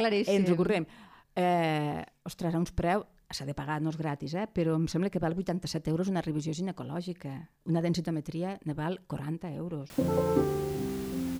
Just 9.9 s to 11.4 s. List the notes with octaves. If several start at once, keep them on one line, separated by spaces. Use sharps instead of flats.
F2 D3 C5
A4
C5
A4
D2 D3 G4
C2 C3
F2 C3 C4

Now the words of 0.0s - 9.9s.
claríssim. Ens ho correm. Eh, ostres, a uns preus s'ha de pagar, no és gratis, eh? però em sembla que val 87 euros una revisió ginecològica. Una densitometria ne val 40 euros.